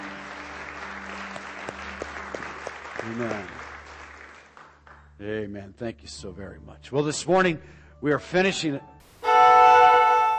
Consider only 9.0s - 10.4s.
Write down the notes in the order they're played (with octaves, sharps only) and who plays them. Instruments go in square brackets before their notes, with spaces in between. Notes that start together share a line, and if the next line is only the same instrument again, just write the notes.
[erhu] A4 [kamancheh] B4 F#5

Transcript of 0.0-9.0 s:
Amen. Amen. Thank you so very much. Well, this morning we are finishing,